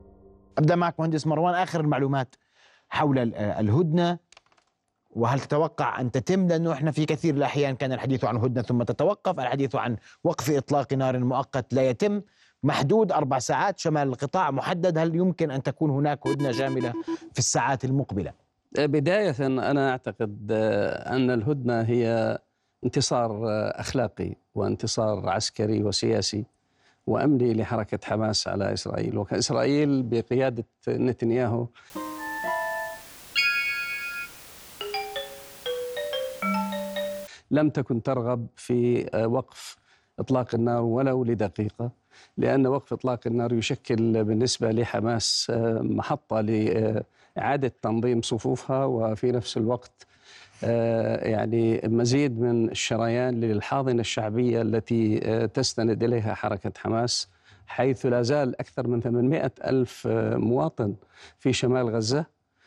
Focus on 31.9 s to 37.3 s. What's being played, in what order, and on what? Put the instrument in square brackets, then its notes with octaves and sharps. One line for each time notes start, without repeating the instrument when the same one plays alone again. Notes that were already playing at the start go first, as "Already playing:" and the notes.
[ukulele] D#4 C5
[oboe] A5
[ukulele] E5 F5 B5
[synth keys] F6 G#6 C#7 D#7
[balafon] G#4
G5
C#5
B4
D5
C5
G3
A5
D5
D5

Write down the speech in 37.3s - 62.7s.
لم تكن ترغب في وقف إطلاق النار ولو لدقيقة لأن وقف إطلاق النار يشكل بالنسبة لحماس محطة لإعادة تنظيم صفوفها وفي نفس الوقت يعني مزيد من الشريان للحاضنة الشعبية التي تستند إليها حركة حماس حيث لا زال أكثر من 800 ألف مواطن في شمال غزة